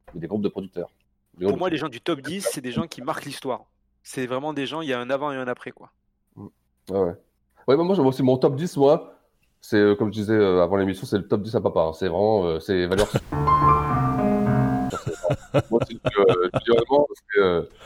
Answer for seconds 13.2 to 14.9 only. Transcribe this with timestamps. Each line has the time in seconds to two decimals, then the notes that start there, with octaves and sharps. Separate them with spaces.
13.32 D2
13.47 C6
13.62 D2
13.68 D6
13.90 C2
14.18 G#3
14.46 C2